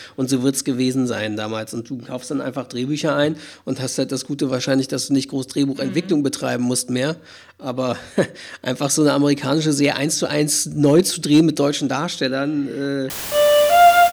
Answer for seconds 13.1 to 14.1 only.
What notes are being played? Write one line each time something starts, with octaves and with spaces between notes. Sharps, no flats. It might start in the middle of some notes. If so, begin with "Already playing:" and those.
D5
F5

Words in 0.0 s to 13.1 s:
Und so wird's gewesen sein damals. Und du kaufst dann einfach Drehbücher ein und hast halt das Gute wahrscheinlich, dass du nicht groß Drehbuchentwicklung Mhm. betreiben musst mehr. Aber einfach so eine amerikanische Serie eins zu eins neu zu drehen mit deutschen Darstellern, äh,